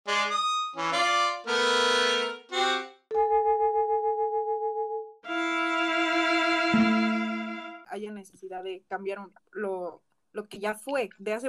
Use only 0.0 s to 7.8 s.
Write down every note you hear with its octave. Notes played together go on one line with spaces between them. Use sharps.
G#3 D5
D#6
E3 C#4
F4 D5
A3 B3 A#4
C4 F#4 G4
A4 G#5
E4 F5
A3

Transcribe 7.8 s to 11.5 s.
haya necesidad de cambiar lo, lo que ya fue de hace